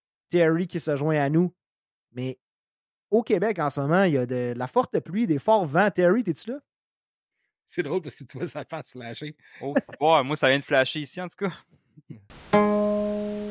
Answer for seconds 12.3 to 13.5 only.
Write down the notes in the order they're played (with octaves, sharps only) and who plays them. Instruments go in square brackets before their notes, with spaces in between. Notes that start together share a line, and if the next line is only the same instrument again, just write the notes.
[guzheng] G#3